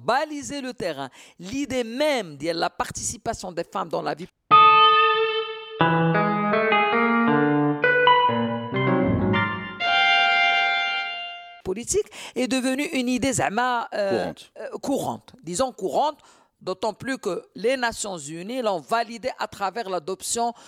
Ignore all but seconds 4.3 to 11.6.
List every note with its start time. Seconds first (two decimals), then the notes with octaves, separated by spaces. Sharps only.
4.52 A4 D#6
5.81 E3
6.15 G#3
6.53 A3
6.72 G#4
6.93 A#3
7.28 D3
7.84 B4
8.07 B5
8.29 A#2
8.72 C3 G3 C6
8.87 F#3 C4 D#4 F4 C#5
9.03 A1 F#2 A#2
9.19 G#2 F#3
9.33 A#5 C6 D6 F6 A6
9.81 F5 G5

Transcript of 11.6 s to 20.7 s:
بوليتيك اي ديفوني اون ايدي زعما courante. Euh, courante, disons courante, d'autant plus que les Nations Unies l'ont validé à travers l'adoption